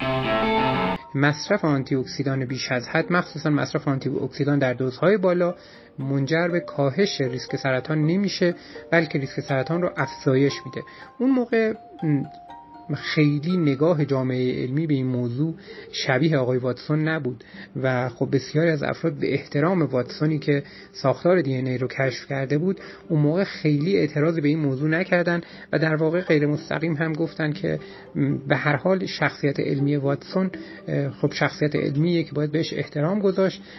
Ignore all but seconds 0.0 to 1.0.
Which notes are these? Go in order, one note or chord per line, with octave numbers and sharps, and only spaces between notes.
C3
A2
A4
C3
F#2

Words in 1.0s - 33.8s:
مصرف آنتی اکسیدان بیش از حد مخصوصا مصرف آنتی اکسیدان در دوزهای بالا منجر به کاهش ریسک سرطان نمیشه بلکه ریسک سرطان رو افزایش میده. اون موقع خیلی نگاه جامعه علمی به این موضوع شبیه آقای واتسون نبود و خب بسیاری از افراد به احترام واتسونی که ساختار دی ای رو کشف کرده بود اون موقع خیلی اعتراض به این موضوع نکردن و در واقع غیر مستقیم هم گفتن که به هر حال شخصیت علمی واتسون خب شخصیت علمیه که باید بهش احترام گذاشت